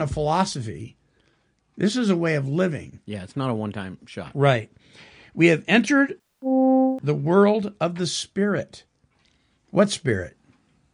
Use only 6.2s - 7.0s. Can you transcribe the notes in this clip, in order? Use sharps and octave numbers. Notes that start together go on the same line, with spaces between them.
C4